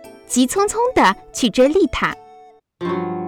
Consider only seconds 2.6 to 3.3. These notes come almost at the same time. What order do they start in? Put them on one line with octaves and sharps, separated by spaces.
F3 G2 F#3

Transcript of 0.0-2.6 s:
急匆匆地去追丽塔。